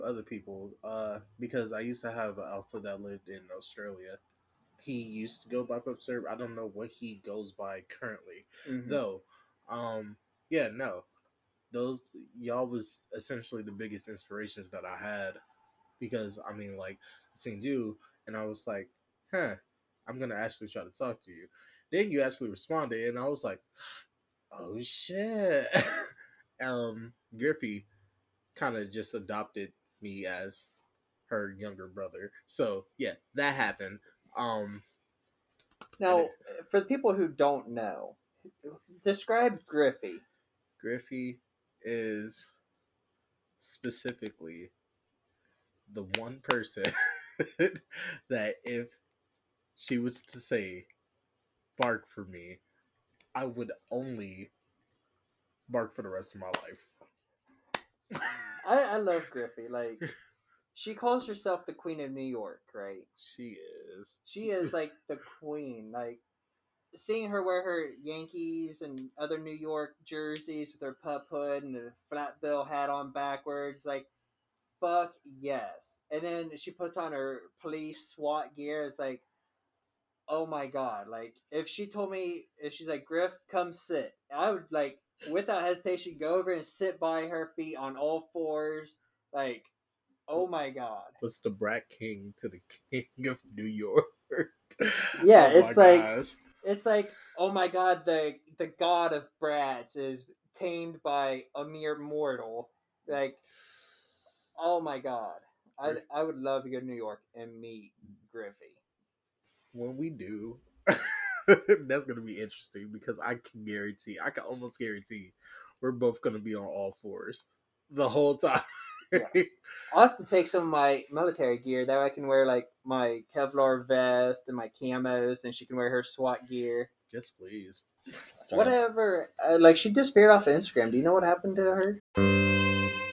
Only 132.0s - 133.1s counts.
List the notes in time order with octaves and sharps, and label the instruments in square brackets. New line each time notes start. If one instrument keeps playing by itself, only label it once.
[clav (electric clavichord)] G2 [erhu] C5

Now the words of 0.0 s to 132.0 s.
other people uh because i used to have an alpha that lived in australia he used to go by Pup Syrup. I don't know what he goes by currently, Mhm. though. Um, yeah, no, those y'all was essentially the biggest inspirations that I had because I mean, like, I seen you, and I was like, huh, I'm gonna actually try to talk to you. Then you actually responded, and I was like, oh shit. um, Griffey kind of just adopted me as her younger brother. So yeah, that happened. Um, Now, for the people who don't know, describe Griffey. Griffey is specifically the one person that if she was to say bark for me, I would only bark for the rest of my life. I, I love Griffey. Like, she calls herself the Queen of New York, right? she is. She is like the queen. Like, seeing her wear her Yankees and other New York jerseys with her pup hood and the flat bill hat on backwards, like, fuck yes. And then she puts on her police SWAT gear. It's like, oh my god. Like, if she told me, if she's like, Griff, come sit, I would, like, without hesitation, go over and sit by her feet on all fours. Like, oh my god. was the Brat King to the King of New York. Yeah, Oh it's like- gosh. It's like, oh my god, the the god of brats is tamed by a mere mortal. Like, oh my god, I I would love to go to New York and meet Griffey. when we do, that's gonna be interesting because I can guarantee, I can almost guarantee, we're both gonna be on all fours the whole time. Yes. I'll have to take some of my military gear that way I can wear like my Kevlar vest and my camos, and she can wear her SWAT gear. yes, please. Sorry. Whatever. Uh, like she disappeared off Instagram. Do you know what happened to her?